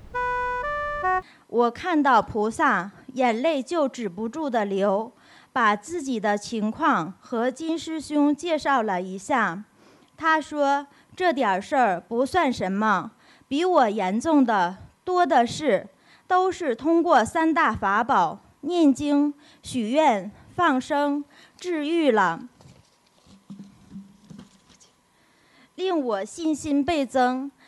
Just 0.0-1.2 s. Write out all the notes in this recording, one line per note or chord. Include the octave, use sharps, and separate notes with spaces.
B4
D5
F#4